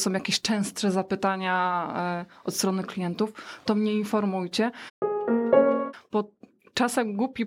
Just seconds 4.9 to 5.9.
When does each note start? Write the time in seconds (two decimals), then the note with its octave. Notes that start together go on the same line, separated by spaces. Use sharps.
5.02 G#4
5.28 A#3 A#4
5.53 C#4 C#5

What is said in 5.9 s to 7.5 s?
bo czasem głupi